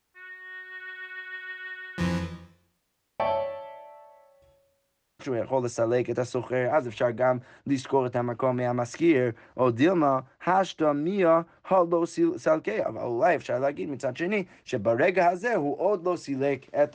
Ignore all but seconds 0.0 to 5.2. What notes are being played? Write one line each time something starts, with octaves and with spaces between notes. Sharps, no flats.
F#4
F2 E3 F3
C#5 D5 E5 G5 A5 C#6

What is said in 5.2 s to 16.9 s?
שהוא יכול לסלק את הסוחר, אז אפשר גם לזכור את המקום מהמשכיר, או דילמה, השתא Yeah. הלא סלקי, אבל אולי אפשר להגיד מצד שני, שברגע הזה הוא עוד לא סילק את,